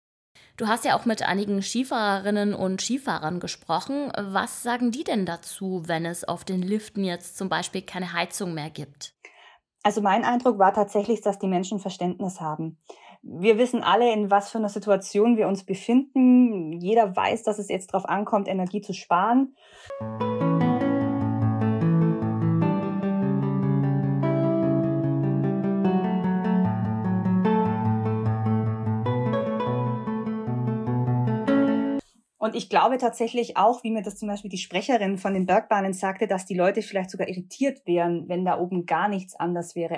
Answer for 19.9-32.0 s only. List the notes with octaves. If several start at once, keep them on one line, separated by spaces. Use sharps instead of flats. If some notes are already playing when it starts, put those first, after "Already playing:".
Already playing: C#5
A2
A3 B4
E3 C#4
A2 B3
A2 C#4
A2
A2
A2
A3
E3
A3
A2
E3
G3 D4
G3
G3
C#3
G3
C#3
G3
C#3
G3 E4
G3
C#3
C#3
C#3
G3
G3
G3
F#3 F#4
A3
F#3
A3
A2
A2
F#3
F#3
A3 A4
A2
A2
A3
A2
A3
A2
A2
B2 B4
A3
C#5
A3
B4
B2
A3
A3
A3
B2
A3
B2
B2
A3
A3 C#4
A3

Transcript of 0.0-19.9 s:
Du hast ja auch mit einigen Skifahrerinnen und Skifahrern gesprochen. Was sagen die denn dazu, wenn es auf den Liften jetzt zum Beispiel keine Heizung mehr gibt? Also mein Eindruck war tatsächlich, dass die Menschen Verständnis haben. Wir wissen alle, in was für einer Situation wir uns befinden. Jeder weiß, dass es jetzt darauf ankommt, Energie zu sparen.